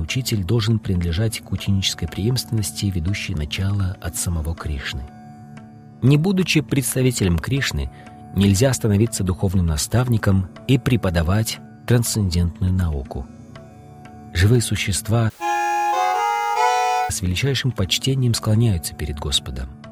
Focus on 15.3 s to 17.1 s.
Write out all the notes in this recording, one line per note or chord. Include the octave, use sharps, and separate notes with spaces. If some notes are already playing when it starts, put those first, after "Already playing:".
F4 G#5
F#4 G#4 C5
G#4 A#4
A4 B4 F#5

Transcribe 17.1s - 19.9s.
с величайшим почтением склоняются перед Господом.